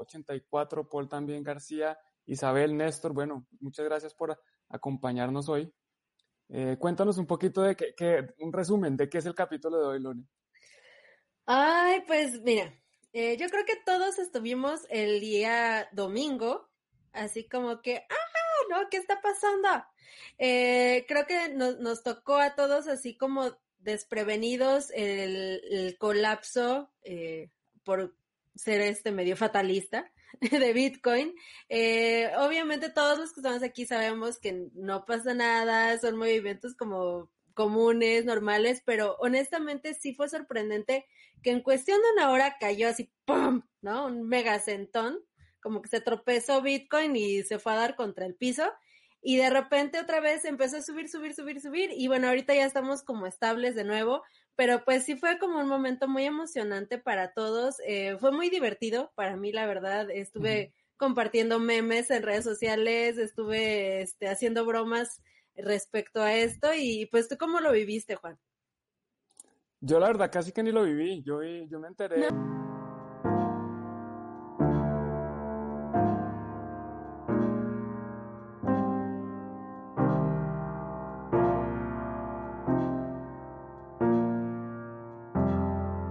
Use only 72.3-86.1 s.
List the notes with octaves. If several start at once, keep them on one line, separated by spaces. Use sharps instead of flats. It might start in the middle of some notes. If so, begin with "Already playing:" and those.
Already playing: C3 D#3 G#3 C4 D#4
G#2 F3 A#3 F4
D2 D3 F3
G#2 F3 A#3 F4
A#2 G#3 D#4
G#2 G3 C4
C2 C3 D#3 G3 C4
C2 A#2 F3 A#3 F4
C3 F3 C4 D#4
A#2 F3 A#3
F2 C3 G3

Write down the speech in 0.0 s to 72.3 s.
84, Paul también García, Isabel, Néstor, bueno, muchas gracias por acompañarnos hoy. Eh, cuéntanos un poquito de qué, un resumen de qué es el capítulo de hoy, Lone. Ay, pues mira, eh, yo creo que todos estuvimos el día domingo, así como que, ¡ah, no! ¿Qué está pasando? Eh, creo que nos, nos, tocó a todos así como desprevenidos el, colapso eh, por ser este medio fatalista de Bitcoin. Eh, obviamente todos los que estamos aquí sabemos que no pasa nada, son movimientos como comunes, normales, pero honestamente sí fue sorprendente que en cuestión de una hora cayó así, ¡pum! ¿No? Un megacentón, como que se tropezó Bitcoin y se fue a dar contra el piso. Y de repente otra vez empezó a subir, subir, subir, subir. Y bueno, ahorita ya estamos como estables de nuevo. Pero pues sí fue como un momento muy emocionante para todos. Eh, fue muy divertido para mí, la verdad. Estuve compartiendo memes en redes sociales, estuve este, haciendo bromas respecto a esto. Y pues tú cómo lo viviste, Juan? Yo la verdad casi que ni lo viví. Yo, yo me enteré